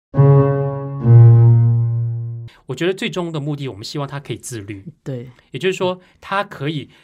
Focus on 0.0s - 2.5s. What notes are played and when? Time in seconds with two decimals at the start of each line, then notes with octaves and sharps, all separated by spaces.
0.15 C#3
1.01 A#2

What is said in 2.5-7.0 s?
我觉得最终的目的，我们希望他可以自律，对也就是说，他可以